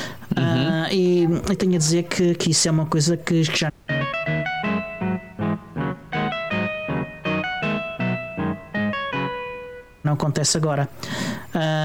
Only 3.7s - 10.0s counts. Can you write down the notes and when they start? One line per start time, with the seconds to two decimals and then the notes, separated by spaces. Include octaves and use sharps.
3.89 D#2 C#3 D#5
4.01 C#5
4.14 E5
4.26 D#2 D#3 E5
4.46 F#5
4.63 F#2 C#3 G#3 E5
5.01 G#2 F#3
5.39 G#2 E3 G#3
5.76 D#2 C#3 F#3
6.13 D#2 D#3 G#3 F#5
6.32 E5
6.51 G#2 F#3 D#5
6.88 D#2 C#3 F#3
7.25 F#2 D#3 F#3 D#5
7.44 F#5
7.62 D#2 D#3 G#3 E5
7.99 B1 B2 F#3 E5
8.37 F#2 D#3 G#3
8.74 G#2 D#3 G#3 D#5
8.93 C#5
9.13 C#3 F#3 B4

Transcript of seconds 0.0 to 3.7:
Uhum. uh, e eu tenho a dizer que, que isso é uma coisa que, que já